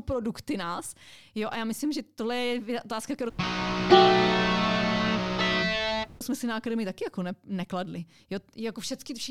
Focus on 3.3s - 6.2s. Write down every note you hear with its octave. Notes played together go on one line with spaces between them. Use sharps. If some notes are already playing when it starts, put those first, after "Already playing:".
F#3 D#4
A3 F#4 G4
A4 E5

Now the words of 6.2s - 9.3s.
jsme si na akademii taky jako ne, nekladli. Jo, jako všichni,